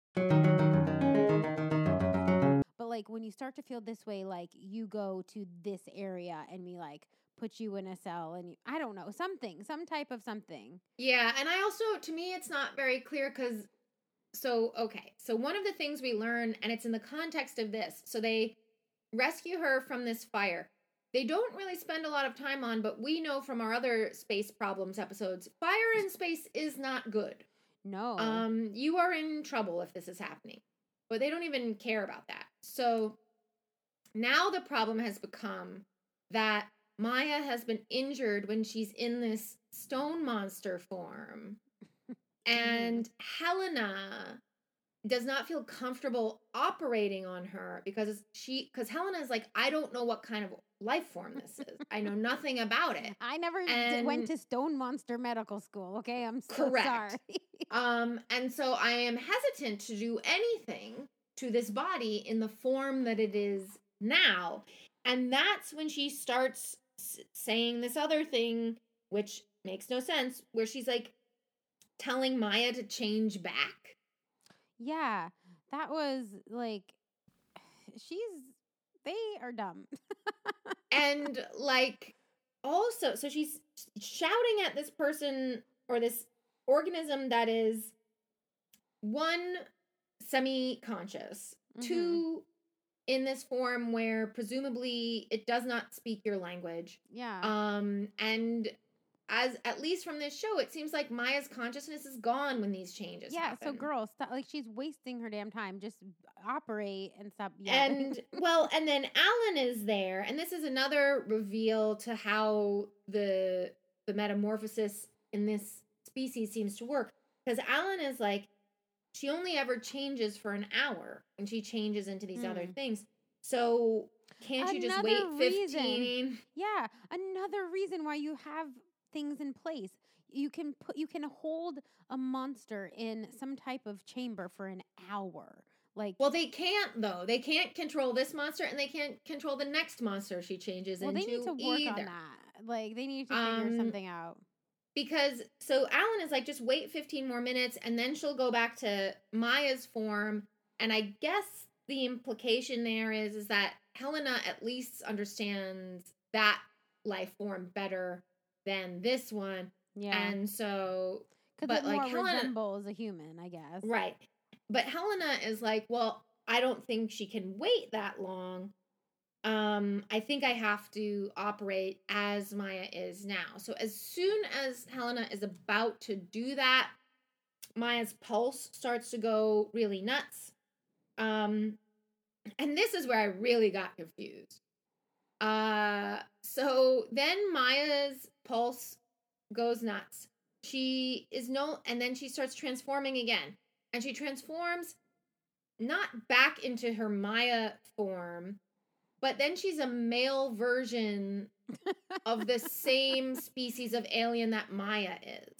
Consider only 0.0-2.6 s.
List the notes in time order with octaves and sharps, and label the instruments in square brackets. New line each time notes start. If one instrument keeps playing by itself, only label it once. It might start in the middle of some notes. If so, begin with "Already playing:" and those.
[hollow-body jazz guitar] F#3
D#3
F#3
D#3
F#2
D#3
C#4
G#3
D#3
D#3
D#3
D#3
F#2
F#2
F#2
F#3
C#3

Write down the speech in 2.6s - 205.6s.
But like when you start to feel this way, like you go to this area and we like put you in a cell and you, I don't know something, some type of something. Yeah, and I also to me it's not very clear cuz so okay. So one of the things we learn and it's in the context of this. So they rescue her from this fire. they don't really spend a lot of time on, but we know from our other space problems episodes, fire in space is not good. No. Um, you are in trouble if this is happening. But they don't even care about that. So now the problem has become that Maya has been injured when she's in this stone monster form. And Helena does not feel comfortable operating on her because she because Helena is like, I don't know what kind of life form this is. I know nothing about it. I never and- went to Stone Monster Medical School. Okay, I'm so Correct. sorry. Um, and so I am hesitant to do anything to this body in the form that it is now. And that's when she starts s- saying this other thing, which makes no sense, where she's like telling Maya to change back. yeah, that was like, she's. They are dumb. And like, also, so she's shouting at this person or this organism that is one semi conscious, Mhm. two in this form where presumably it does not speak your language. Yeah. Um, and as at least from this show, it seems like Maya's consciousness is gone when these changes. Happen. Yeah. So, happen. girl, stop. Like, she's wasting her damn time. Just operate and stop yelling. And well, and then Alan is there, and this is another reveal to how the the metamorphosis in this species seems to work. Because Alan is like, she only ever changes for an hour and she changes into these other Mm. things. So can't you just wait Another reason. fifteen? Yeah, another reason why you have things in place. You can put you can hold a monster in some type of chamber for an hour. Like Well, they can't though. They can't control this monster, and they can't control the next monster she changes well, into they need to work either. on that. Like they need to figure Um, something out. because so Alan is like, just wait 15 more minutes and then she'll go back to Maya's form. And I guess the implication there is is that Helena at least understands that life form better than this one. Yeah, And so because but, it like, more Helena- resembles a human, I guess. right. But Helena is like, well, I don't think she can wait that long. Um, I think I have to operate as Maya is now. So as soon as Helena is about to do that, Maya's pulse starts to go really nuts. Um, and this is where I really got confused. Uh, so then Maya's pulse goes nuts. She is no, and then she starts transforming again, and she transforms not back into her Maya form, but then she's a male version of the same species of alien that Maya is.